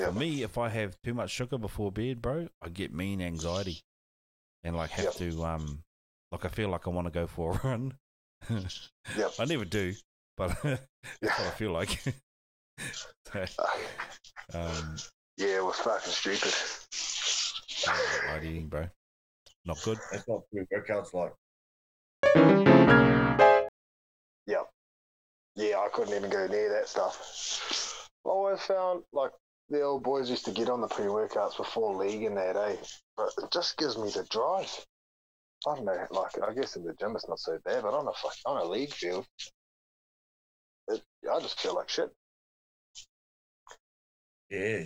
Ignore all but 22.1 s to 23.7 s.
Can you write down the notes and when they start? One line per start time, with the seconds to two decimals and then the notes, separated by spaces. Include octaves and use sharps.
22.23 C#5 D5
22.35 D#3 E3 C#4
22.49 G3
22.66 C#3 F3 A3 C4 E4
22.87 B1 C#3 A#3 F6 G#6
23.39 G#4 C5 D5 E5 G#5